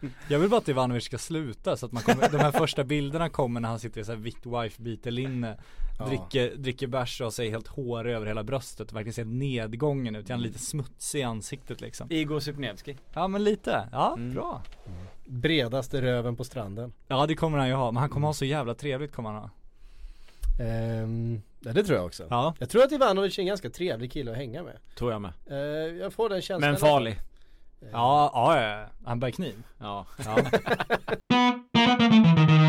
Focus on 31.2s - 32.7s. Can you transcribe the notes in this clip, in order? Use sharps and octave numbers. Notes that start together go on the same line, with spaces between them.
B3
A#3
B3
A#3
A3
E3
D#3
D#3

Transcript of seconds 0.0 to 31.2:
Jag vill bara att Ivanovic ska sluta så att man kommer, de här första bilderna kommer när han sitter i så här vitt wife beater linne Ja. Dricker, dricker bärs och sig helt hårig över hela bröstet och verkligen ser nedgången ut, han är lite smutsig i ansiktet liksom Igor Supnevski. Ja men lite, ja Mm. bra bredaste röven på stranden. Ja det kommer han ju ha, men han kommer ha så jävla trevligt kommer han ha Ehm, ja det tror jag också. Ja Jag tror att Ivanovic är en ganska trevlig kille att hänga med. Tror jag med. Eh, jag får den känslan. Men farlig. Eh, Ja, ja, ja, han bär kniv Ja. Ja,